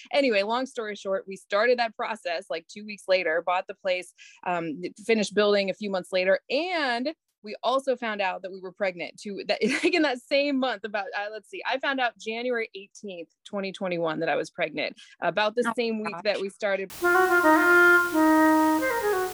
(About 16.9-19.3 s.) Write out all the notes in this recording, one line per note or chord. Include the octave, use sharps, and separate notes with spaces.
F4
F#4
F4
D#4
F4
D#4
C5
A#4
G#4
F#4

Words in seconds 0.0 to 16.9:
Anyway, long story short, we started that process like two weeks later, bought the place, um, finished building a few months later, and we also found out that we were pregnant to that like in that same month about uh, let's see i found out january 18th 2021 that i was pregnant about the oh, same week that we started